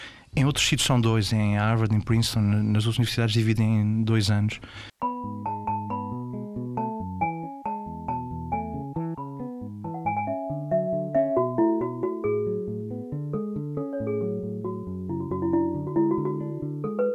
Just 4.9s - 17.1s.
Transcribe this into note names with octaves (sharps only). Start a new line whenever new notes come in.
B3 B5
G#2
G#3 A5
G#2 A5
B3 B5
B2
G#3
B2
A3 A5
F#2
E3 G#5
C#4
G#3 A5
E2
B2 A5
E2
A3 G#5
C#3
E3 A5
C#3 B5
B3
G#2
E3 A5
F#5
G#2 G#5
G#5
C#4 E5
D3
F#3 E5
D3
C#4 E5
B2 F#4
A3 E4
B2 F#4
A3 F#4
A2 G#4
F#3
A2
B3
D3
G#3 A4
D3
C#4 A4
C#5
A2
G#4
F#3 G#4
A2
F#3 F#4
F#2
C#3 E4
F#4
F#2 F#4
E4
D4 E4
D3
F#4
G#3 E4
F#4
D3
F#4
D4
D3
G#3 A4
B4